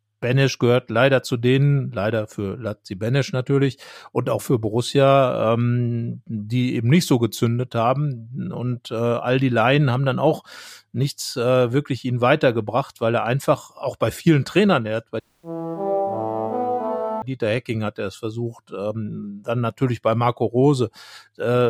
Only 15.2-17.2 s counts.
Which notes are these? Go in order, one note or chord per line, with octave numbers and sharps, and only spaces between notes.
E3
G3
A2
B3
A3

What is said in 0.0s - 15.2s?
Benesch gehört leider zu denen, leider für Lazzi Benesch natürlich und auch für Borussia, ähm, die eben nicht so gezündet haben. Und äh, all die Laien haben dann auch nichts äh, wirklich ihn weitergebracht, weil er einfach auch bei vielen Trainern, er hat bei